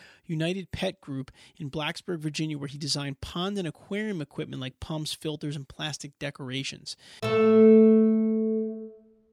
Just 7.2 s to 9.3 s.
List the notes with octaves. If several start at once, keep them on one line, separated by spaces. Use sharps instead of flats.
A3 A4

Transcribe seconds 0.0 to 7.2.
United Pet Group in Blacksburg, Virginia, where he designed pond and aquarium equipment like pumps, filters, and plastic decorations.